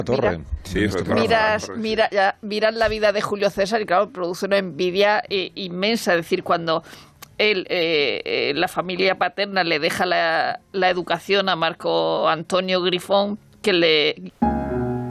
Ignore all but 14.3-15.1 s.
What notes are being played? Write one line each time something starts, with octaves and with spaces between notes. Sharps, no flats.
C#2 G#5
B2